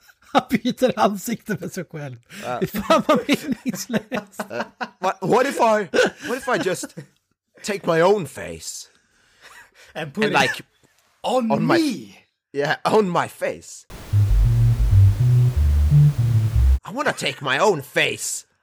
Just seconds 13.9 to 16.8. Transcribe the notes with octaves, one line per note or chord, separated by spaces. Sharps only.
G#2
G1
A#2
G#1
G2
B2
D2
D3
A#2
A2
C2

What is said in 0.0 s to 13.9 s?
Han byter ansikte med sig själv. Fy fan vad meningslöst. What, what if I, what if I just take my own face? And put And it like, on, on me! my- yeah, on my face.